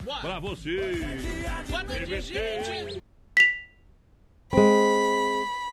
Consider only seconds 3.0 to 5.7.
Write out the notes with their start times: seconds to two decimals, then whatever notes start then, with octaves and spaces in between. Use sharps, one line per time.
3.37 B6 F7
4.53 G#3 C4 B5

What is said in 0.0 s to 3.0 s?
pra você. Boa noite, gente.